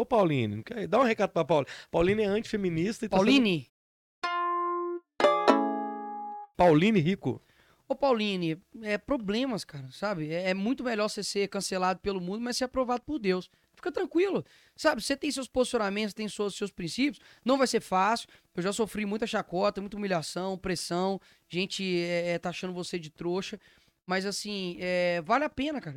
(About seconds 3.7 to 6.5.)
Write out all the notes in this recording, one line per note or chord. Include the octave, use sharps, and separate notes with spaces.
F4
F3 G#4 D5 D6
A3 C#4 E4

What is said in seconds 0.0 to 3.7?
Ô, Pauline, dá um recado pra Pauline. Pauline é antifeminista e tá sendo- Pauline?